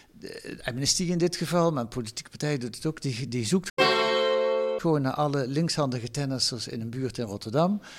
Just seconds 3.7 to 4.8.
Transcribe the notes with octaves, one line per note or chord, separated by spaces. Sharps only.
A3 F#4 C5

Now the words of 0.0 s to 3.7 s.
de amnestie in dit geval, maar een politieke partij doet het ook, die, die zoekt